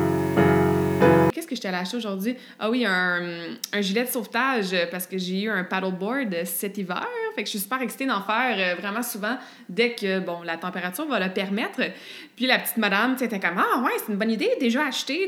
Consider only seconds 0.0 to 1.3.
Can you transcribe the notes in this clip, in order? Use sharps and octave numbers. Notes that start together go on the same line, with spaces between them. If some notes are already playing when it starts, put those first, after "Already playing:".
Already playing: F#2 C#3 E3
F#2 C#3 E3
F#2 C#3 E3 B4